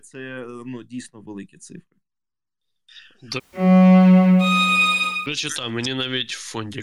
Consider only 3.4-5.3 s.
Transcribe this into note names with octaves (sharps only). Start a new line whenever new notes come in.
F#3
D#6